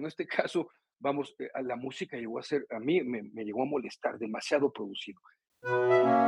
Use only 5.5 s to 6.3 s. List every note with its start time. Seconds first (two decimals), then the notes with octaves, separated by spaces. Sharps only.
5.65 B2 B4
5.90 E5
6.03 A#3 C#4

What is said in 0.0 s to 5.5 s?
en este caso, vamos, eh, la música llegó a ser, a mí me, me, llegó a molestar, demasiado producido.